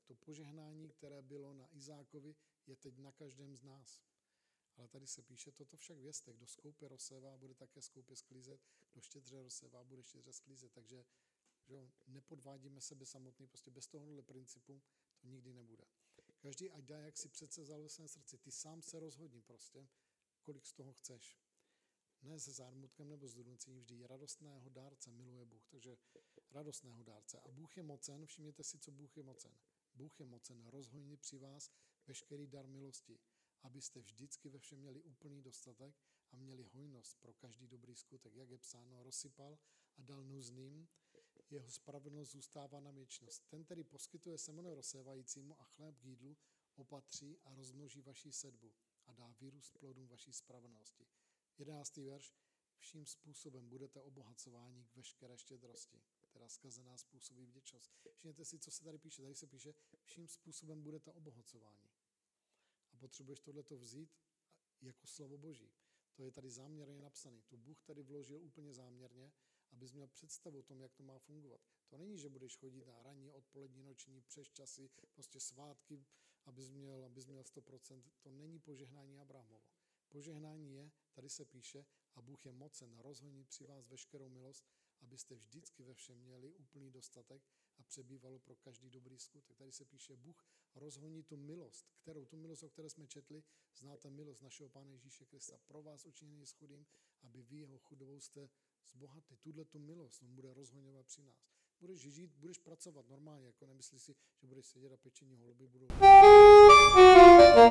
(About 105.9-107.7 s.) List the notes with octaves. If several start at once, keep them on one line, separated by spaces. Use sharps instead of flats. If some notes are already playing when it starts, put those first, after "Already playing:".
G4
G#4
D6
F#4
F4
D5
A#3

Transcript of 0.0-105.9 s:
To požehnání, které bylo na Izákovi, je teď na každém z nás. Ale tady se píše, toto však vězte, kdo skoupě rozsévá, bude také skoupě sklízet, kdo štědře rozsévá, bude štědře sklízet. Takže že nepodvádíme sebe samotný, prostě bez tohohle principu to nikdy nebude. Každý ať dá, jak si přece vzal ve srdci. Ty sám se rozhodni prostě, kolik z toho chceš. Ne se zármutkem nebo s vždy radostného dárce miluje Bůh. Takže radostného dárce. A Bůh je mocen, všimněte si, co Bůh je mocen. Bůh je mocen rozhojnit při vás veškerý dar milosti, abyste vždycky ve všem měli úplný dostatek a měli hojnost pro každý dobrý skutek. Jak je psáno, rozsypal a dal nuzným, jeho spravedlnost zůstává na věčnost. Ten, který poskytuje semeno rozsévajícímu a chléb k jídlu, opatří a rozmnoží vaši sedbu a dá vyrůst plodům vaší spravedlnosti. Jedenáctý verš. Vším způsobem budete obohacováni k veškeré štědrosti, která skazená způsobí vděčnost. Všimněte si, co se tady píše. Tady se píše, vším způsobem budete obohacováni. A potřebuješ tohleto vzít jako slovo Boží. To je tady záměrně napsané. To Bůh tady vložil úplně záměrně, abys měl představu o tom, jak to má fungovat. To není, že budeš chodit na ranní, odpolední, noční, přes časy, prostě svátky, abys měl, abys měl 100%. To není požehnání Abrahamovo. Požehnání je, tady se píše, a Bůh je mocen rozhonit při vás veškerou milost, abyste vždycky ve všem měli úplný dostatek a přebývalo pro každý dobrý skutek. Tady se píše, Bůh rozhoní tu milost, kterou, tu milost, o které jsme četli, znáte milost našeho Pána Ježíše Krista. Pro vás učiněný s chudým, aby vy jeho chudobou jste zbohatli. Tuhle tu milost on bude rozhoňovat při nás. Budeš žít, budeš pracovat normálně, jako nemyslí si, že budeš sedět a pečení holuby budou